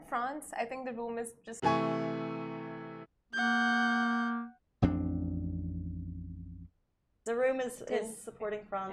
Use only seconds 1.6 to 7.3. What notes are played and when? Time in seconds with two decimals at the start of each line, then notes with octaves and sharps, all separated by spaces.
1.62 C3 E3 A3 G#5 C#6
3.33 A#3 F#5 G6
4.82 A1 F2 C4 D4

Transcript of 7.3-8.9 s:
The room is, is supporting France.